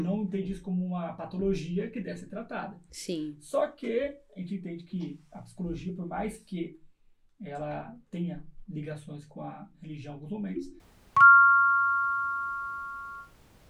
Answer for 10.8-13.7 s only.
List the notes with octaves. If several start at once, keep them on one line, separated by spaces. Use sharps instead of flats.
C#6 F6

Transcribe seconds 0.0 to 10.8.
e não entende isso como uma patologia que deve ser tratada. Sim, Só que a gente entende que a psicologia, por mais que ela tenha ligações com a religião em alguns momentos,